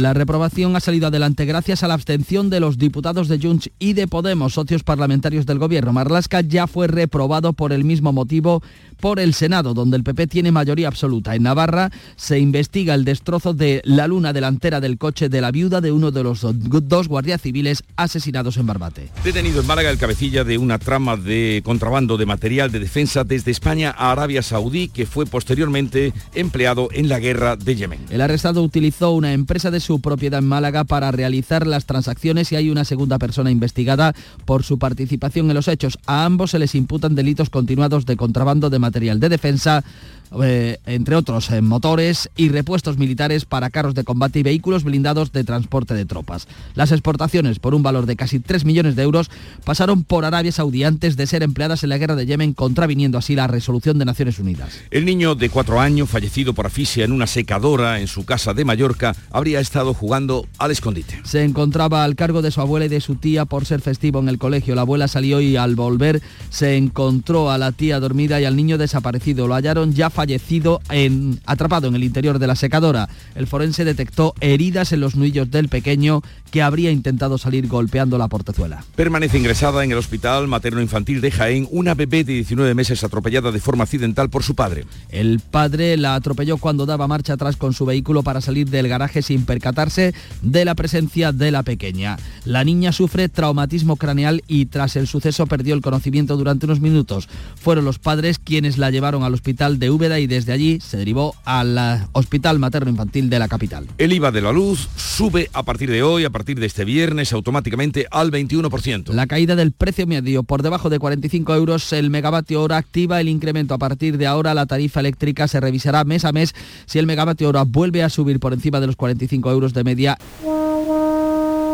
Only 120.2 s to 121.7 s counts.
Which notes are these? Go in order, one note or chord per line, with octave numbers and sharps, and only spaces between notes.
D#4
D#4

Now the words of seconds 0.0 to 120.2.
La reprobación ha salido adelante gracias a la abstención de los diputados de Junts y de Podemos, socios parlamentarios del gobierno. Marlasca ya fue reprobado por el mismo motivo por el Senado, donde el PP tiene mayoría absoluta. En Navarra se investiga el destrozo de la luna delantera del coche de la viuda de uno de los dos guardias civiles asesinados en Barbate. Detenido en Málaga el cabecilla de una trama de contrabando de material de defensa desde España a Arabia Saudí, que fue posteriormente empleado en la guerra de Yemen. El arrestado utilizó una empresa de su propiedad en Málaga para realizar las transacciones y hay una segunda persona investigada por su participación en los hechos. A ambos se les imputan delitos continuados de contrabando de material de defensa, eh, entre otros eh, motores y repuestos militares para carros de combate y vehículos blindados de transporte de tropas. Las exportaciones por un valor de casi 3 millones de euros pasaron por Arabia Saudí antes de ser empleadas en la guerra de Yemen, contraviniendo así la resolución de Naciones Unidas. El niño de cuatro años, fallecido por asfixia en una secadora en su casa de Mallorca, habría estado jugando al escondite. Se encontraba al cargo de su abuela y de su tía por ser festivo en el colegio. La abuela salió y al volver se encontró a la tía dormida y al niño desaparecido. Lo hallaron ya fallecido en, atrapado en el interior de la secadora. El forense detectó heridas en los nudillos del pequeño que habría intentado salir golpeando la portezuela. Permanece ingresada en el hospital materno-infantil de Jaén una bebé de 19 meses atropellada de forma accidental por su padre. El padre la atropelló cuando daba marcha atrás con su vehículo para salir del garaje sin percatarse de la presencia de la pequeña. La niña sufre traumatismo craneal y tras el suceso perdió el conocimiento durante unos minutos. Fueron los padres quienes la llevaron al hospital de Úbeda y desde allí se derivó al hospital materno-infantil de la capital. El IVA de la luz sube a partir de hoy, a partir de este viernes, automáticamente al 21%. La caída del precio medio por debajo de 45 euros el megavatio hora activa el incremento. A partir de ahora la tarifa eléctrica se revisará mes a mes. Si el megavatio hora vuelve a subir por encima de los 45 euros de media,